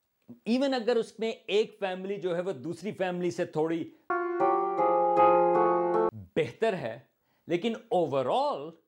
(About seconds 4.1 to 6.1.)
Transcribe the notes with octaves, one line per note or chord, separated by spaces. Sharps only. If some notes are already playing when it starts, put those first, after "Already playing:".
Already playing: F4 F#4
F#3 G4
F3 G#4
F3 G#4
A3 F#4
A3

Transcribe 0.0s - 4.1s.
ایون اگر اس میں ایک فیملی جو ہے وہ دوسری فیملی سے تھوڑی